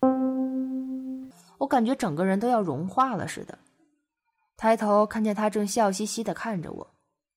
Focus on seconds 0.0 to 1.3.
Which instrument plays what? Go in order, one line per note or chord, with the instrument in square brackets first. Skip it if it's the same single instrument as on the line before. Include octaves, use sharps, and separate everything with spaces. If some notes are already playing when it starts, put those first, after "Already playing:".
[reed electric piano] C4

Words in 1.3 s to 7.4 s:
我感觉整个人都要融化了似的，抬头看见他正笑嘻嘻的看着我，